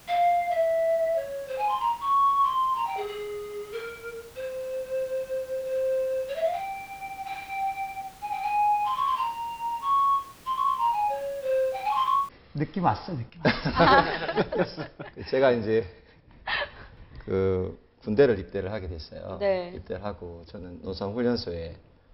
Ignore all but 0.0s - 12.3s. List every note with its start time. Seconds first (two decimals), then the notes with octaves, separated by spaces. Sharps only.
0.08 F5
0.50 E5
1.16 C#5
1.48 C5
1.58 G#5
1.69 C6
1.80 A#5
2.01 C#6
2.43 C6
2.75 A#5
2.87 G5
2.97 G#4
3.08 G#4
3.72 A#4
4.36 C5
5.64 C5
6.28 C#5
6.36 E5
6.45 F5
6.53 G5
7.25 G5
8.22 G#5
8.31 G5
8.43 G#5
8.85 C6
8.96 C#6
9.06 C6
9.17 A#5
9.81 C#6
10.46 C6
10.57 C#6
10.66 C6
10.78 A#5
10.93 G#5
11.09 C#5
11.42 C5
11.73 G5
11.85 G#5
11.91 C#6
11.95 C6
12.06 C#6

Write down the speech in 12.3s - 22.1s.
느낌 왔어, 느낌 왔어. 제가 이제 그 군대를 입대를 하게 됐어요. 네. 입대를 하고 저는 노산 훈련소에